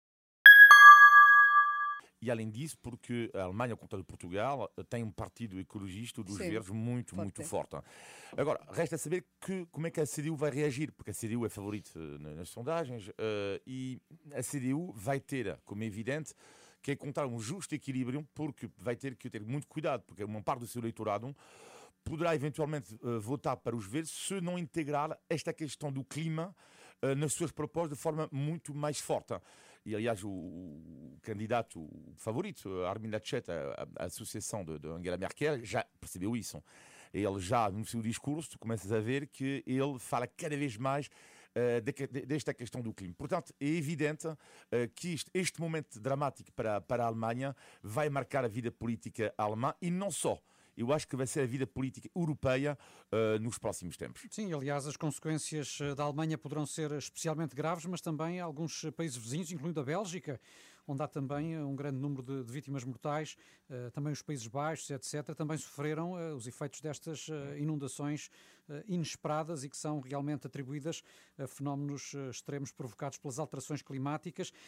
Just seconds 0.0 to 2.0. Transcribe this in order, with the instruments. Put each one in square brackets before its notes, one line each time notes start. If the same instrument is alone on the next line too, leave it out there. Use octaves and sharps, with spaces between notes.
[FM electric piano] G#6
[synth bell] D6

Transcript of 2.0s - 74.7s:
e além disso, porque a Alemanha, ao contrário de Portugal, tem um partido ecologista dos Sim, verdes muito, forte. muito forte. Agora, resta saber que, como é que a CDU vai reagir, porque a CDU é favorita eh, na- nas sondagens eh, e a CDU vai ter, como é evidente, que encontrar um justo equilíbrio, porque vai ter que ter muito cuidado, porque uma parte do seu eleitorado poderá eventualmente eh, votar para os verdes se não integrar esta questão do clima eh, nas suas propostas de forma muito mais forte. e aliás o, o candidato favorito, Armin Laschet, a, a associação de, de Angela Merkel, já percebeu isso. Ele já, no seu discurso, tu começas a ver que ele fala cada vez mais uh, de, desta questão do clima. Portanto, é evidente uh, que este, este momento dramático para, para a Alemanha vai marcar a vida política alemã e não só eu acho que vai ser a vida política europeia uh, nos próximos tempos. Sim, aliás, as consequências da Alemanha poderão ser especialmente graves, mas também alguns países vizinhos, incluindo a Bélgica, onde há também um grande número de, de vítimas mortais, uh, também os Países Baixos, etc., também sofreram uh, os efeitos destas inundações inesperadas e que são realmente atribuídas a fenómenos extremos provocados pelas alterações climáticas.